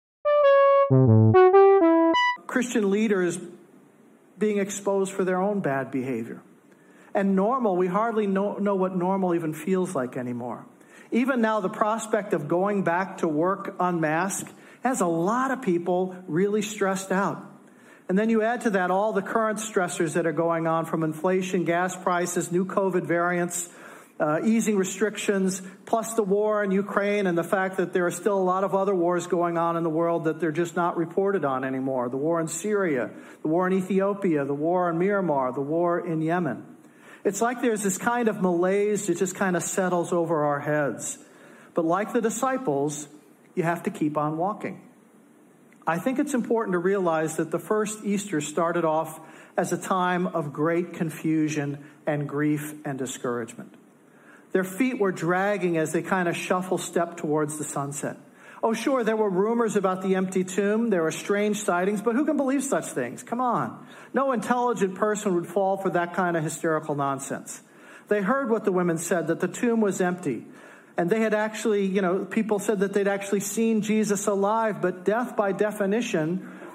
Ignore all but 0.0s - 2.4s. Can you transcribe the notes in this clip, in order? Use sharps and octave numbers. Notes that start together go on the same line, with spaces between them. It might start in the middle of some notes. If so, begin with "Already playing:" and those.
D5
C#5
C3
A2
F#4
G4
E4
B5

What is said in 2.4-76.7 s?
Christian leaders being exposed for their own bad behavior. And normal, we hardly know, know what normal even feels like anymore. Even now, the prospect of going back to work unmasked has a lot of people really stressed out. And then you add to that all the current stressors that are going on from inflation, gas prices, new COVID variants, uh, easing restrictions, plus the war in Ukraine and the fact that there are still a lot of other wars going on in the world that they're just not reported on anymore. The war in Syria, the war in Ethiopia, the war in Myanmar, the war in Yemen. It's like there's this kind of malaise that just kind of settles over our heads. But like the disciples, you have to keep on walking. I think it's important to realize that the first Easter started off as a time of great confusion and grief and discouragement. Their feet were dragging as they kind of shuffle step towards the sunset. Oh, sure, there were rumors about the empty tomb. There were strange sightings, but who can believe such things? Come on. No intelligent person would fall for that kind of hysterical nonsense. They heard what the women said, that the tomb was empty. And they had actually, you know, people said that they'd actually seen Jesus alive, but death by definition,